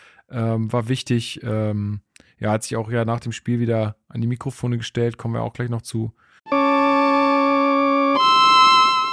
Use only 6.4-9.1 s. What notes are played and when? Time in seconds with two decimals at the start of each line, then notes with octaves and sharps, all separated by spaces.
6.52 C#4 C#5 A5 D6
8.17 C6 E6